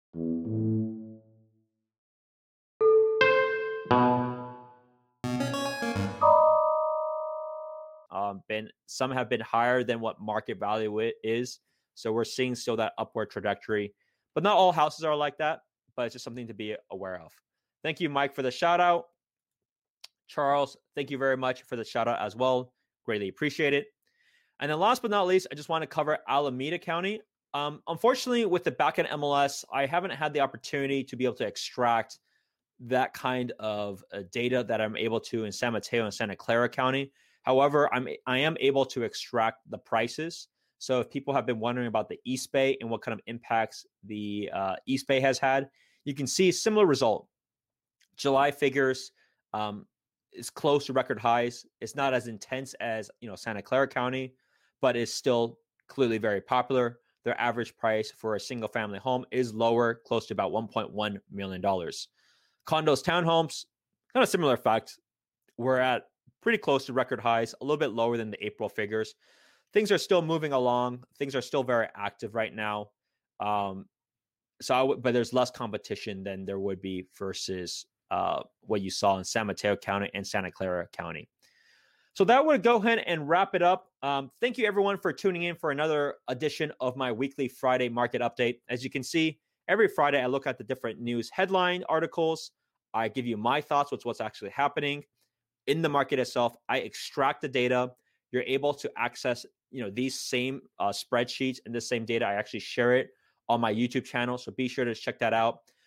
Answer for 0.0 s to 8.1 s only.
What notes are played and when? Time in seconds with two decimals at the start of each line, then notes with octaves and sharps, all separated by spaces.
0.14 E2
0.46 A2
2.81 A4
3.21 C5
3.91 B2
5.24 B2
5.40 C#4
5.54 C#5
5.66 G#5
5.82 A#3
5.95 G2
6.21 D5 D#5 A#5 B5 D6 D#6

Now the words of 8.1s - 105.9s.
Um, been some have been higher than what market value it is. So we're seeing still that upward trajectory. But not all houses are like that. But it's just something to be aware of. Thank you, Mike, for the shout out. Charles, thank you very much for the shout out as well. Greatly appreciate it. And then last but not least, I just want to cover Alameda County. Um, unfortunately, with the backend MLS, I haven't had the opportunity to be able to extract that kind of uh, data that I'm able to in San Mateo and Santa Clara County. However, I'm I am able to extract the prices. So if people have been wondering about the East Bay and what kind of impacts the uh, East Bay has had, you can see similar result. July figures um, is close to record highs. It's not as intense as you know Santa Clara County, but is still clearly very popular. Their average price for a single family home is lower, close to about $1.1 million. Condos, townhomes, kind of similar fact. We're at pretty close to record highs, a little bit lower than the April figures. Things are still moving along. Things are still very active right now. Um, so, but there's less competition than there would be versus uh, what you saw in San Mateo County and Santa Clara County. So that would go ahead and wrap it up. Um, thank you everyone for tuning in for another edition of my weekly Friday market update. As you can see, every Friday I look at the different news headline articles. I give you my thoughts with what's actually happening in the market itself. I extract the data. You're able to access, you know, these same uh, spreadsheets and the same data. I actually share it on my YouTube channel, so be sure to check that out.